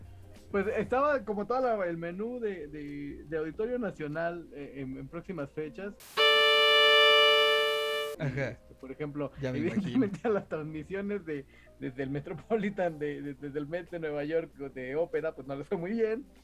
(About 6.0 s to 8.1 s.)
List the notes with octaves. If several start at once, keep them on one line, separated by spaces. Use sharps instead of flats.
A4 D5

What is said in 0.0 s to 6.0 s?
Pues estaba como todo el menú de, de- de Auditorio Nacional eh, en, en próximas fechas.